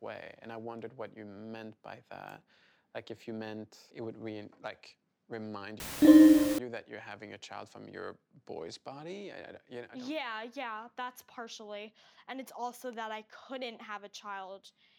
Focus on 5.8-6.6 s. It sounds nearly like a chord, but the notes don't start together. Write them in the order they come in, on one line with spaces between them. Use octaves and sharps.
D4 D#4 C5